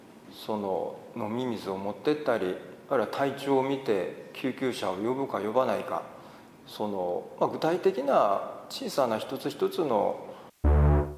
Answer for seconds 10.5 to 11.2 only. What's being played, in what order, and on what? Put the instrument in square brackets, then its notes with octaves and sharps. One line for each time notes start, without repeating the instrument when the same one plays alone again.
[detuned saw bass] D2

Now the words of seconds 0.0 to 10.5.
その飲み水を持ってったりあるいは体調を見て救急車を呼ぶか呼ばないかその、まあ、具体的な小さな一つ一つの